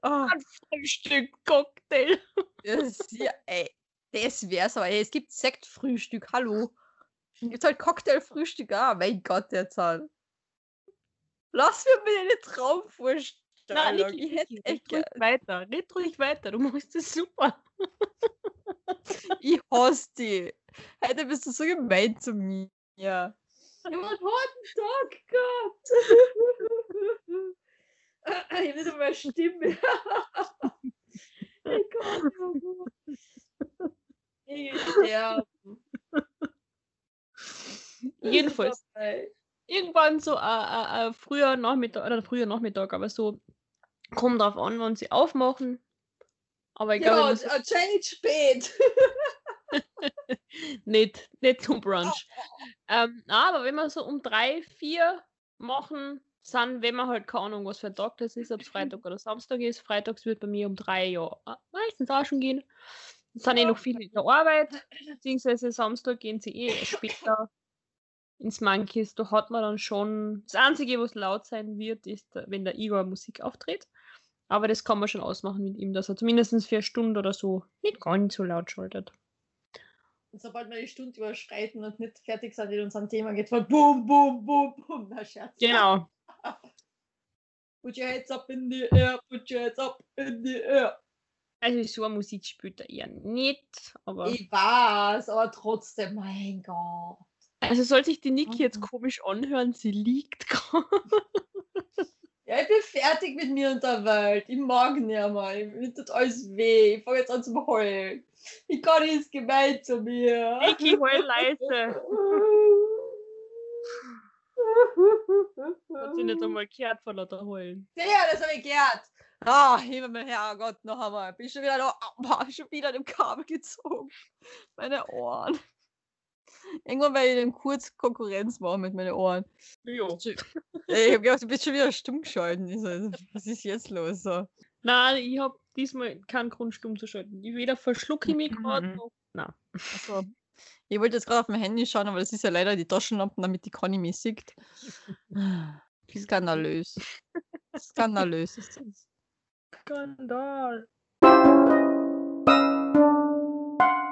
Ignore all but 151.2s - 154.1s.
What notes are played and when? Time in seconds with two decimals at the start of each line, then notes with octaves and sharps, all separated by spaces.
151.22 C#4 E4 F4 G4 C5 E6
151.44 C#4 E4
151.66 B4 D#5
152.47 C#4 B4 D#5 F5 D#6 E6
152.95 D4
153.80 F5 F#5 C6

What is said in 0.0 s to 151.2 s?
Oh. Ein Frühstück, Cocktail. Das, ja, ey, das wär's aber. Ey, es gibt Sektfrühstück, hallo. Es gibt halt Cocktailfrühstück, ah, mein Gott, der Zahl. Lass mir mir eine Traumvorstellung. Nein, nicht, ich hätte echt ruhig weiter. Red ruhig weiter, du machst das super. ich hasse dich. Heute bist du so gemein zu mir. Ja. Ich habe einen harten Tag gehabt. ich habe nicht einmal Stimme. ich kann Ich sterben. Jedenfalls. Irgendwann so äh, äh, früher Nachmittag, oder früher Nachmittag, aber so kommt drauf an, wann sie aufmachen. Aber ich ja, glaube, anscheinend spät. nicht, nicht zum Brunch. ähm, aber wenn wir so um drei, vier machen, sind, wenn man halt keine Ahnung, was für ein Tag das ist, ob es Freitag oder Samstag ist. Freitags wird bei mir um drei ja äh, meistens auch schon gehen. Es sind eh noch viele in der Arbeit, beziehungsweise Samstag gehen sie eh später ins Monkeys. Da hat man dann schon. Das Einzige, was laut sein wird, ist, wenn der Igor Musik auftritt. Aber das kann man schon ausmachen mit ihm, dass er zumindest für eine Stunde oder so nicht ganz so laut schaltet. Und sobald wir die Stunde überschreiten und nicht fertig sind mit unserem Thema, geht voll boom, boom, boom, boom. Na, Scherz. Genau. put your heads up in the air, put your heads up in the air. Also so eine Musik spielt er eher nicht, aber. Ich weiß, aber trotzdem, mein Gott. Also soll sich die Niki jetzt komisch anhören, sie liegt gerade. Ja, ich bin fertig mit mir und der Welt. Ich mag nicht mehr. Mir tut alles weh. Ich fange jetzt an zu heulen. Ich kann nicht gemein zu mir. Ich heul leise. Hat sie nicht einmal gehört von lauter Heulen. Ja, das habe ich gehört. Ah, Himmel, Herrgott, noch einmal. Bin schon wieder noch, oh, schon wieder im Kabel gezogen. Meine Ohren. Irgendwann werde ich dem kurz Konkurrenz machen mit meinen Ohren. Jo. Ich habe gedacht, du bist schon wieder stumm geschalten. So, was ist jetzt los? So. Nein, ich habe diesmal keinen Grund, stumm zu schalten. Ich weder verschlucke ich mich gerade mhm. noch. Nein. Also, ich wollte jetzt gerade auf mein Handy schauen, aber das ist ja leider die Taschenlampen, damit die Conny mich sieht. Skandalös. Skandalös ist das. Skandal.